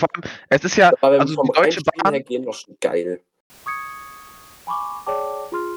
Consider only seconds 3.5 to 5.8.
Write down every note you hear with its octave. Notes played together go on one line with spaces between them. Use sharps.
C#6 D#6 G#6 C#7
G#5 B5 C#6 D6
G#4 C#5 D5 G5 A5 D6
F4 G#4 C6 F6